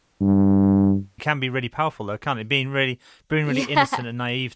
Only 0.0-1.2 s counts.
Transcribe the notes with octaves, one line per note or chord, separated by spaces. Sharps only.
G2